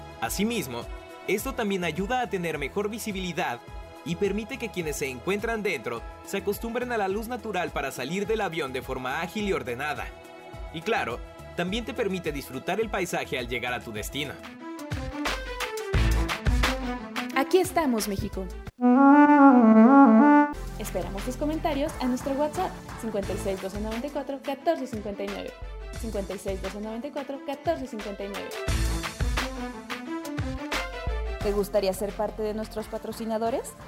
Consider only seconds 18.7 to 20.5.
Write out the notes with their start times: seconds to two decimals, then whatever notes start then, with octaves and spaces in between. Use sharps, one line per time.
18.81 B3
18.97 C#4
19.12 D4
19.27 D4
19.39 C#4
19.51 B3
19.62 A3
19.74 A3
19.89 C#4
20.06 A3
20.21 D4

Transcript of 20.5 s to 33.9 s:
Esperamos tus comentarios a nuestro WhatsApp 56 294 1459. 56 294 1459. ¿Te gustaría ser parte de nuestros patrocinadores?